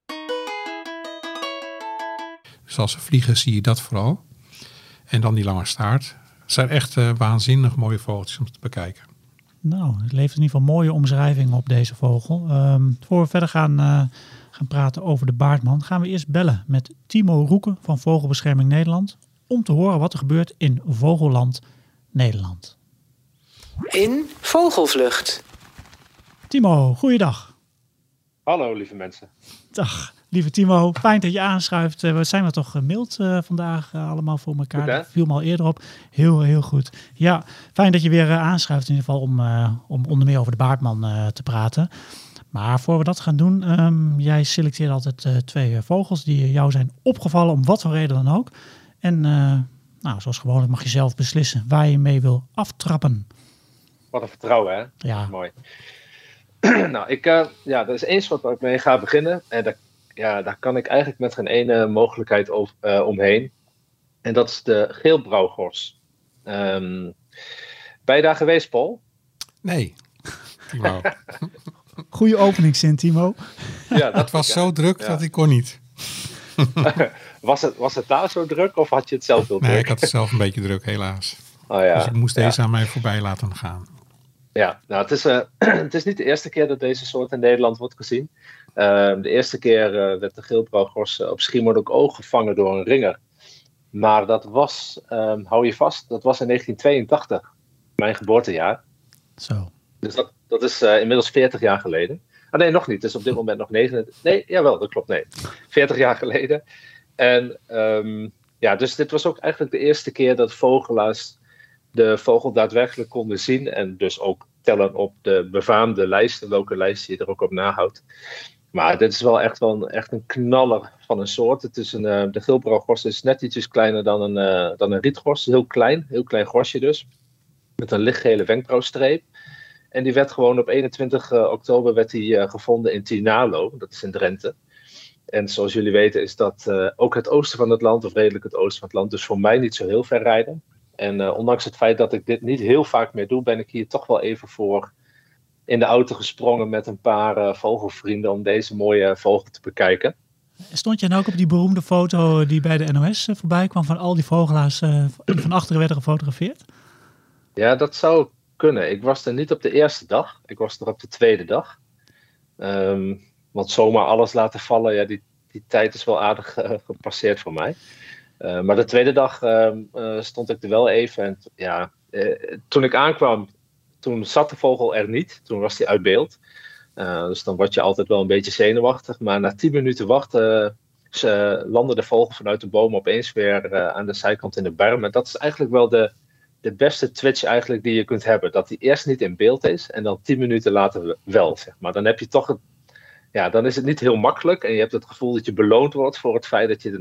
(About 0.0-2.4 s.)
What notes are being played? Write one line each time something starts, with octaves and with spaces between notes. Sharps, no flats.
D#4 C#6
B4
G#4
E4
E4
D#5
E4 D#6
D#6
C#5 C#6
E4
A4
E4
E4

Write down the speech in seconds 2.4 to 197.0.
Dus als ze vliegen zie je dat vooral. En dan die lange staart. Het zijn echt eh, waanzinnig mooie vogeltjes om te bekijken. Nou, het levert in ieder geval mooie omschrijving op deze vogel. Ehm voor we verder gaan, eh, gaan praten over de baardman, gaan we eerst bellen met Timo Roeken van Vogelbescherming Nederland. Om te horen wat er gebeurt in Vogelland Nederland. In Vogelvlucht. Timo, goeiedag. Hallo lieve mensen. Dag, lieve Timo. Fijn dat je aanschuift. Eh, We zijn we toch gemild eh, vandaag eh, allemaal voor elkaar. Goed? Dat viel me al eerder op. Heel, heel goed. Ja, fijn dat je weer aanschuift in ieder geval om, eh, om onder meer over de baardman eh, te praten. Maar voor we dat gaan doen, ehm, jij selecteert altijd eh, twee vogels die jou zijn opgevallen om wat voor reden dan ook. En eh, nou, zoals gewoonlijk mag je zelf beslissen waar je mee wil aftrappen. Wat een vertrouwen hè. Ja, Mooi. nou, ik, eh, ja, er is één soort waar ik mee ga beginnen. En daar, ja, daar kan ik eigenlijk met geen ene mogelijkheid over, eh, omheen. En dat is de geelbrouwgors. Ehm ben je daar geweest, Paul? Nee, Timo. goede openingszin, Timo. Ja, het was zo druk Ja. dat ik kon niet. was, het, was het daar zo druk of had je het zelf heel druk? Nee, ik had het zelf een beetje druk, helaas. Oh, ja. Dus ik moest Ja. deze aan mij voorbij laten gaan. Ja, nou, het is, eh, het is niet de eerste keer dat deze soort in Nederland wordt gezien. Ehm, de eerste keer eh, werd de geelbrouwgors eh, op Schiermonnikoog oog gevangen door een ringer. Maar dat was, ehm, hou je vast, dat was in 1982, mijn geboortejaar. Zo. Dus dat, dat is eh, inmiddels 40 jaar geleden. Ah, nee, nog niet. Het is op dit moment nog 9. Nee, jawel, dat klopt. Nee, 40 jaar geleden. En ehm, ja, dus dit was ook eigenlijk de eerste keer dat vogelaars de vogel daadwerkelijk konden zien. En dus ook tellen op de befaamde lijsten, welke lijst je er ook op nahoudt. Maar dit is wel echt, een, echt een knaller van een soort. Het is een, eh, de geelbrouwgors is net ietsjes kleiner dan een, eh, dan een rietgors. Heel klein, heel klein gorsje dus. Met een lichtgele wenkbrauwstreep. En die werd gewoon op 21 oktober werd die, eh, gevonden in Tinalo, dat is in Drenthe. En zoals jullie weten is dat eh, ook het oosten van het land, of redelijk het oosten van het land, dus voor mij niet zo heel ver rijden. En eh, ondanks het feit dat ik dit niet heel vaak meer doe, ben ik hier toch wel even voor in de auto gesprongen met een paar eh, vogelvrienden om deze mooie vogel te bekijken. Stond je nou ook op die beroemde foto die bij de NOS voorbij kwam van al die vogelaars die van achteren werden gefotografeerd? Ja, dat zou kunnen. Ik was er niet op de eerste dag, ik was er op de tweede dag. Ehm, want zomaar alles laten vallen, ja, die, die tijd is wel aardig eh, gepasseerd voor mij. Eh, maar de tweede dag ehm, eh, stond ik er wel even. En ja, toen ik aankwam, toen zat de vogel er niet. Toen was hij uit beeld. Dus dan word je altijd wel een beetje zenuwachtig. Maar na tien minuten wachten landde de vogel vanuit de boom opeens weer aan de zijkant in de berm. En dat is eigenlijk wel de, de beste twitch eigenlijk die je kunt hebben. Dat hij eerst niet in beeld is en dan tien minuten later wel. Zeg maar. Dan heb je toch het, ja, dan is het niet heel makkelijk. En je hebt het gevoel dat je beloond wordt voor het feit dat je er